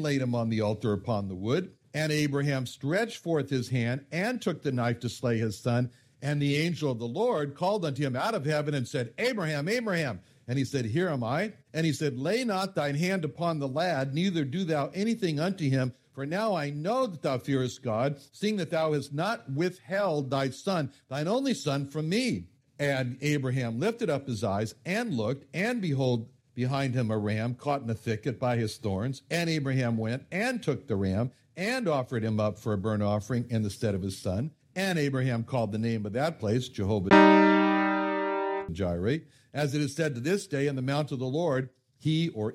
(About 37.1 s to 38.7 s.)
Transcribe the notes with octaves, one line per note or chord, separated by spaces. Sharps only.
G3 D#4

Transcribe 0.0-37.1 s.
laid him on the altar upon the wood. And Abraham stretched forth his hand and took the knife to slay his son. And the angel of the Lord called unto him out of heaven and said, Abraham, Abraham. And he said, Here am I. And he said, Lay not thine hand upon the lad, neither do thou anything unto him. For now I know that thou fearest God, seeing that thou hast not withheld thy son, thine only son, from me. And Abraham lifted up his eyes and looked, and behold, behind him a ram caught in a thicket by his thorns. And Abraham went and took the ram and offered him up for a burnt offering in the stead of his son. And Abraham called the name of that place Jehovah